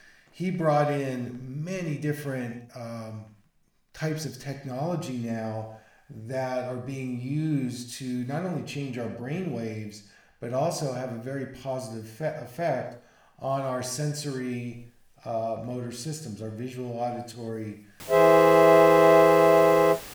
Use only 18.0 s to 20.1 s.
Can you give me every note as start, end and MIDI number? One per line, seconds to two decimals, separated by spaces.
18.10 19.92 52
18.10 19.92 68
18.10 19.92 72
18.10 19.92 76